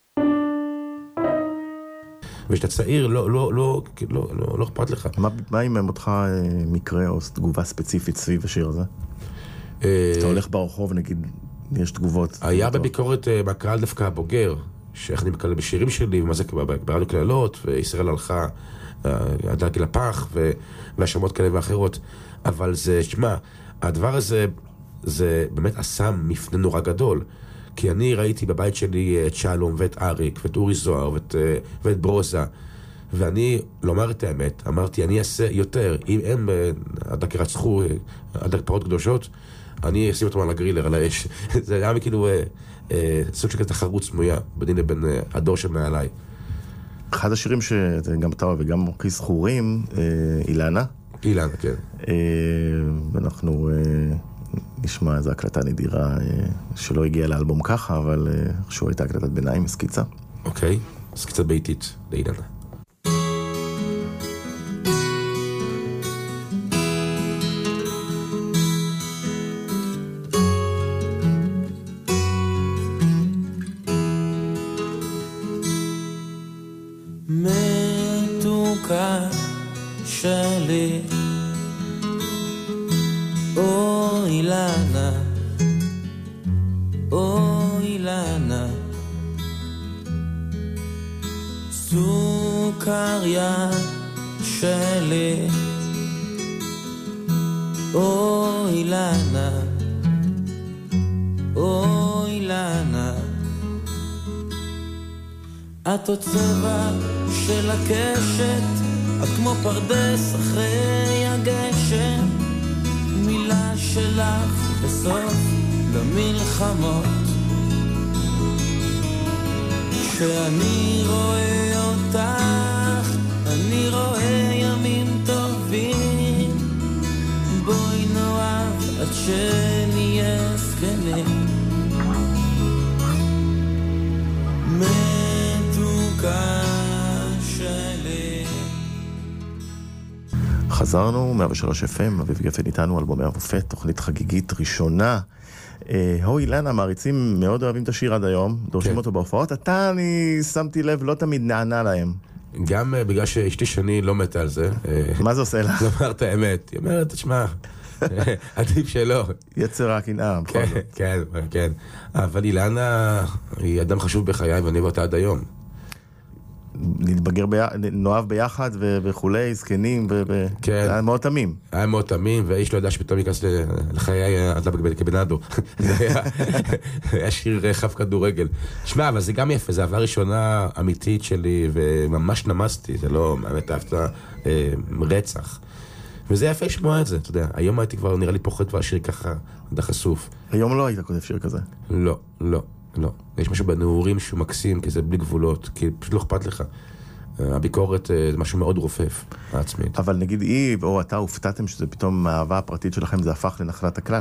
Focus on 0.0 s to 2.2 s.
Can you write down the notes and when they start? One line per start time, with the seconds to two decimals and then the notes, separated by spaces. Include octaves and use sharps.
0.17 D4
1.17 E4
1.24 D#4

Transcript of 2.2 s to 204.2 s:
וכשאתה צעיר, לא, לא, לא, לא, לא, לא אכפת לך. מה, מה אם אותך אה, מקרה או תגובה ספציפית סביב השיר הזה? אה, אתה הולך ברחוב, נגיד, יש תגובות. היה. בביקורת אה, מהקהל דווקא הבוגר, שאיך אני מקלל בשירים שלי, ומה זה ברדיו קללות, וישראל הלכה אה, עד לגיל הפח, והאשמות כאלה ואחרות. אבל זה, שמע, הדבר הזה, זה באמת עשה מפנה נורא גדול. כי אני ראיתי בבית שלי את שלום ואת אריק ואת אורי זוהר ואת, אה, ואת ברוזה. ואני, לומר את האמת, אמרתי, אני אעשה יותר. אם הם אה, עד דק ירצחו, אה, עד פרות קדושות, אני אשים אותם על הגרילר, על האש. זה היה כאילו אה, אה, סוג של תחרות סמויה ביני לבין אה, הדור שמעליי. אחד השירים שגם אתה וגם מוקי זכורים, אה, אילנה. אילן, כן. אה, ואנחנו אה, נשמע איזו הקלטה נדירה אה, שלא הגיעה לאלבום ככה, אבל אה, איכשהו הייתה הקלטת ביניים, סקיצה. אוקיי? קצת ביתית לאילן. סוכריה שלי אוי אילנה אוי אילנה את עוד צבע של הקשת, את כמו פרדס אחרי הגשם. מילה שלך בסוף למלחמות. כשאני רואה אותך, אני רואה ימים טובים. בואי נאהב עד שנהיה זקנים. מתוקה שלי. חזרנו, 103 FM, אביב גפן איתנו, אלבומי המופת, תוכנית חגיגית ראשונה. אה, הו אילנה, מעריצים מאוד אוהבים את השיר עד היום, דורשים כן. אותו בהופעות. אתה, אני שמתי לב, לא תמיד נענה להם. גם אה, בגלל שאשתי שני לא מתה על זה. אה, מה זה עושה לך? לומר את האמת. היא אומרת, תשמע, עדיף שלא. יצר הקנאה, בכל כן, זאת. כן, כן. אבל אילנה היא אדם חשוב בחיי ואני אוהב אותה עד היום. נתבגר, בי- נאהב ביחד ו- וכולי, זקנים, ו- כן. זה היה מאוד תמים. היה מאוד תמים, והאיש לא ידע שפתאום ייכנס לחיי כבנאדו. זה היה- שיר חף כדורגל. שמע, אבל זה גם יפה, זו אהבה ראשונה אמיתית שלי, וממש נמסתי, זה לא, באמת אהבת אה, רצח. וזה יפה לשמוע את זה, אתה יודע. היום הייתי כבר, נראה לי פוחד כבר שיר ככה, עד החשוף. היום לא היית כותב שיר כזה. לא, לא, לא. יש משהו בנעורים שהוא מקסים, כי זה בלי גבולות, כי פשוט לא אכפת לך. אה, הביקורת אה, זה משהו מאוד רופף, העצמית. אבל נגיד היא או אתה הופתעתם שזה פתאום מהאהבה הפרטית שלכם זה הפך לנחלת הכלל,